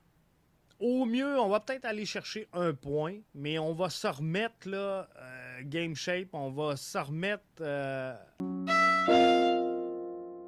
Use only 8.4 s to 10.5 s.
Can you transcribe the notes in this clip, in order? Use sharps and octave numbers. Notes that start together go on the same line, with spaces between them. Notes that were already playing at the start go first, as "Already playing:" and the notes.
Already playing: F#3 C#4
E5
C4 F4 A#4 D#5 F5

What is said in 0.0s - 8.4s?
au mieux, on va peut-être aller chercher un point, mais on va se remettre là, euh, game shape, on va se remettre euh,